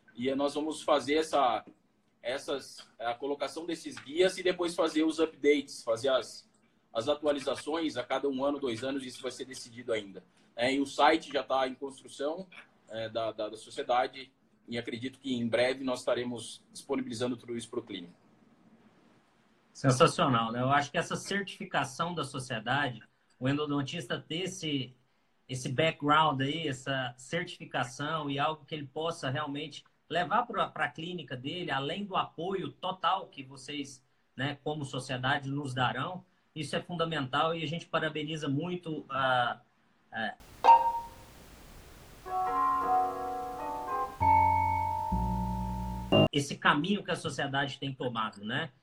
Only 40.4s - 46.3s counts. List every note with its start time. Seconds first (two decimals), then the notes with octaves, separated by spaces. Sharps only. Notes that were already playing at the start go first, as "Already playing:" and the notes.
40.64 C5 G#5 A#5
42.26 F#4 C#5 E5
42.44 C#4 A#4 C6 E6
42.81 A#3 B3 E4 F#4
43.58 D4 D#5
43.87 C4 G#4 B4 C5
44.20 F#2 D#5 A5 A#5 C#7
45.11 A#1 F#3
46.12 G#1 D3 F7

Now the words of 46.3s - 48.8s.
esse caminho que a sociedade tem tomado, né?